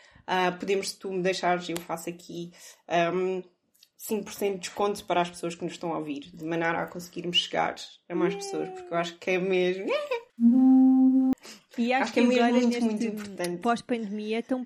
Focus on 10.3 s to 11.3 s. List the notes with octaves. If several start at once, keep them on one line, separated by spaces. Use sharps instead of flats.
A#3
C4
C4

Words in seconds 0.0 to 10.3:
Uh, podemos, se tu me deixares, eu faço aqui um, 5% de desconto para as pessoas que nos estão a ouvir, de maneira a conseguirmos chegar a mais pessoas, porque eu acho que é mesmo.